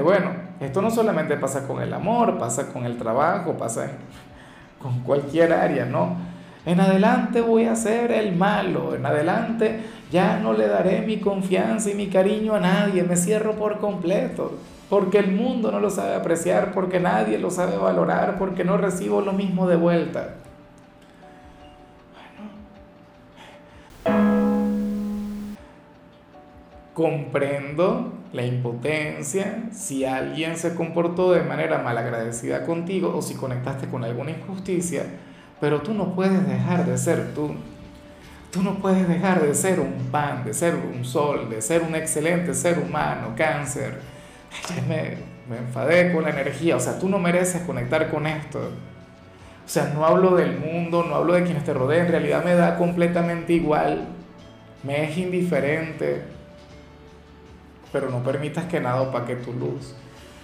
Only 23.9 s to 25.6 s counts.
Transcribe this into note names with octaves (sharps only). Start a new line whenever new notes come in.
G#3 C#4 B4 E5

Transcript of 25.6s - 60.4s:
comprendo la impotencia si alguien se comportó de manera malagradecida contigo o si conectaste con alguna injusticia, pero tú no puedes dejar de ser tú. Tú no puedes dejar de ser un pan, de ser un sol, de ser un excelente ser humano, cáncer. me, me enfadé con la energía, o sea, tú no mereces conectar con esto. O sea, no hablo del mundo, no hablo de quienes te rodean, en realidad me da completamente igual, me es indiferente, pero no permitas que nada opaque tu luz.